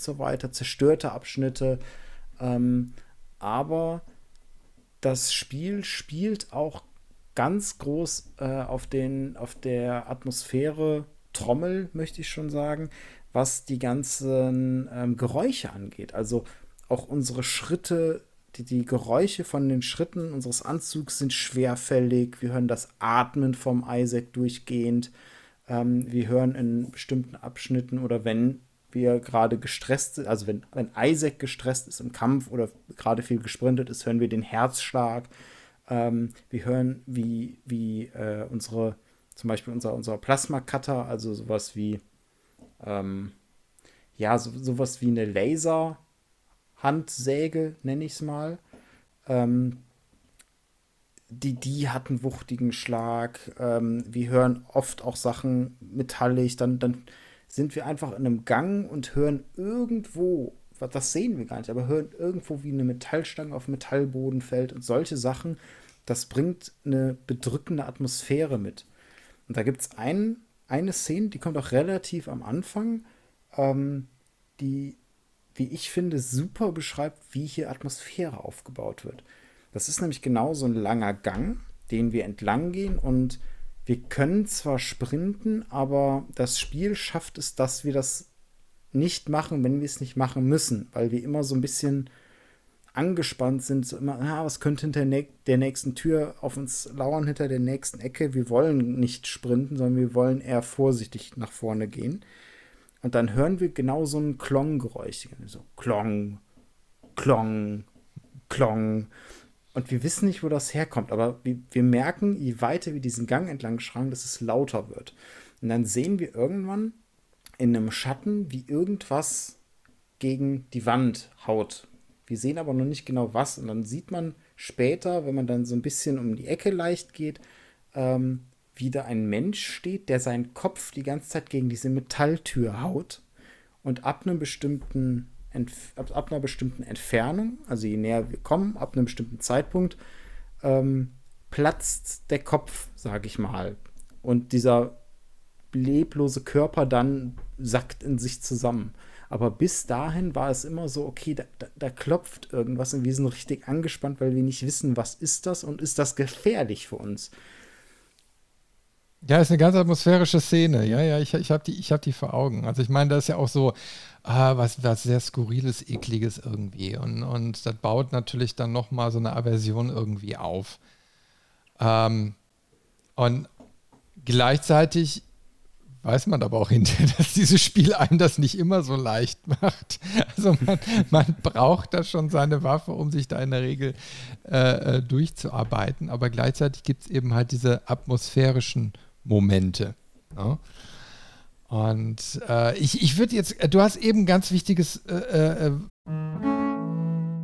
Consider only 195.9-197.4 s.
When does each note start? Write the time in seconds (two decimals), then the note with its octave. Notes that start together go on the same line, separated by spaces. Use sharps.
196.07 D#3
196.40 A3 C#4
196.76 E3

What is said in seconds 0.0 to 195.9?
so weiter, zerstörte Abschnitte. Ähm, aber das Spiel spielt auch ganz groß äh, auf, den, auf der Atmosphäre Trommel, möchte ich schon sagen, was die ganzen ähm, Geräusche angeht. Also auch unsere Schritte die, die Geräusche von den Schritten unseres Anzugs sind schwerfällig. Wir hören das Atmen vom Isaac durchgehend. Ähm, wir hören in bestimmten Abschnitten oder wenn wir gerade gestresst sind, also wenn, wenn Isaac gestresst ist im Kampf oder gerade viel gesprintet ist, hören wir den Herzschlag. Ähm, wir hören, wie, wie äh, unsere, zum Beispiel unser, unser Plasma-Cutter, also sowas wie, ähm, ja, so, sowas wie eine Laser- Handsäge, nenne ich es mal. Ähm, die, die hat einen wuchtigen Schlag. Ähm, wir hören oft auch Sachen metallisch. Dann, dann sind wir einfach in einem Gang und hören irgendwo, das sehen wir gar nicht, aber hören irgendwo, wie eine Metallstange auf Metallboden fällt und solche Sachen. Das bringt eine bedrückende Atmosphäre mit. Und da gibt es ein, eine Szene, die kommt auch relativ am Anfang, ähm, die, wie ich finde, super beschreibt, wie hier Atmosphäre aufgebaut wird. Das ist nämlich genau so ein langer Gang, den wir entlang gehen und wir können zwar sprinten, aber das Spiel schafft es, dass wir das nicht machen, wenn wir es nicht machen müssen, weil wir immer so ein bisschen angespannt sind, so immer, ah, was könnte hinter der nächsten Tür auf uns lauern, hinter der nächsten Ecke. Wir wollen nicht sprinten, sondern wir wollen eher vorsichtig nach vorne gehen. Und dann hören wir genau so ein Klonggeräusch. So Klong, Klong, Klong. Und wir wissen nicht, wo das herkommt, aber wir, wir merken, je weiter wir diesen Gang entlang schranken, dass es lauter wird. Und dann sehen wir irgendwann in einem Schatten, wie irgendwas gegen die Wand haut. Wir sehen aber noch nicht genau was. Und dann sieht man später, wenn man dann so ein bisschen um die Ecke leicht geht, ähm, da ein Mensch steht, der seinen Kopf die ganze Zeit gegen diese Metalltür haut. Und ab einem bestimmten ab, ab, einer bestimmten Entfernung, also je näher wir kommen, ab einem bestimmten Zeitpunkt, ähm, platzt der Kopf, sage ich mal. Und dieser leblose Körper dann sackt in sich zusammen. Aber bis dahin war es immer so, okay, da, da, da, klopft irgendwas und wir sind richtig angespannt, weil wir nicht wissen, was ist das und ist das gefährlich für uns. Ja, ist eine ganz atmosphärische Szene. Ja, ja, ich, ich habe die, hab die vor Augen. Also ich meine, da ist ja auch so ah, was, was sehr Skurriles, Ekliges irgendwie. Und, und das baut natürlich dann nochmal so eine Aversion irgendwie auf. Ähm, und gleichzeitig weiß man aber auch hinterher, dass dieses Spiel einem das nicht immer so leicht macht. Also man, man braucht da schon seine Waffe, um sich da in der Regel äh, äh durchzuarbeiten. Aber gleichzeitig gibt es eben halt diese atmosphärischen Momente. Ja? Und äh, ich, ich würde jetzt, du hast eben ein ganz wichtiges äh, äh,